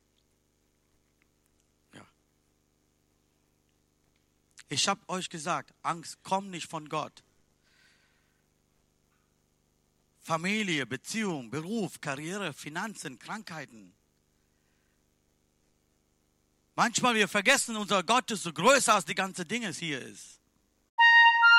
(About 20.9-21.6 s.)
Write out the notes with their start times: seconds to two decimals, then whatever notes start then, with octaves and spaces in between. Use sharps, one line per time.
20.99 A#5
21.43 F6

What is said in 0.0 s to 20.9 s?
Ja. Ich habe euch gesagt, Angst kommt nicht von Gott. Familie, Beziehung, Beruf, Karriere, Finanzen, Krankheiten Manchmal wir vergessen, unser Gott ist so größer als die ganze Dinge hier ist.